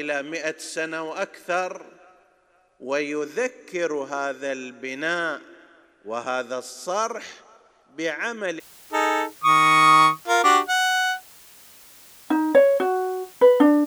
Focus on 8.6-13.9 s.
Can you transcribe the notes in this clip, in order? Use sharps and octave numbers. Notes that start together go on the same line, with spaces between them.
D#4 G#4 A4
D#3 C#6 D#6
F4 A#4
D4 F#4 G4
F#5
D#4
C#5
F#4
B4
D4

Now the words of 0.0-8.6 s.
إلى مئة سنة وأكثر ويذكر هذا البناء وهذا الصرح بعمل